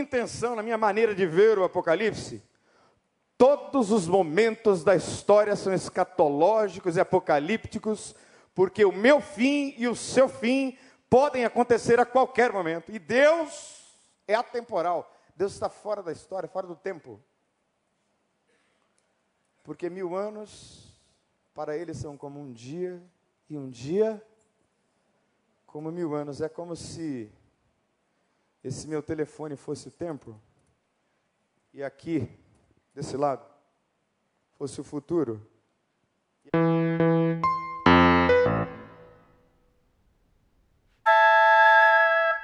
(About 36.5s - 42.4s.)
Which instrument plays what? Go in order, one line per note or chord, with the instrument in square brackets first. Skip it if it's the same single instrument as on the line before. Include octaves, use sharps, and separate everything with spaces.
[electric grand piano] E3
E3
C6
F2
B4
A1
[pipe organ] E5 [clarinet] A5 [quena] G#6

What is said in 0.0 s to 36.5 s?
intenção, na minha maneira de ver o Apocalipse, todos os momentos da história são escatológicos e apocalípticos, porque o meu fim e o seu fim podem acontecer a qualquer momento. E Deus é atemporal. Deus está fora da história, fora do tempo. Porque mil anos, para Ele, são como um dia, e um dia, como mil anos. É como se esse meu telefone fosse o tempo, e aqui, desse lado, fosse o futuro, e